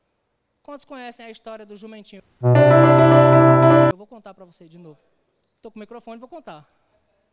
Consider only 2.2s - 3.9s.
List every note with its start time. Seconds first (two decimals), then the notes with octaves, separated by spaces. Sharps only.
2.43 B2
2.55 C3 D4
2.70 E4
2.83 D4
2.98 E4
3.11 D4
3.33 E4
3.62 E4
3.70 D4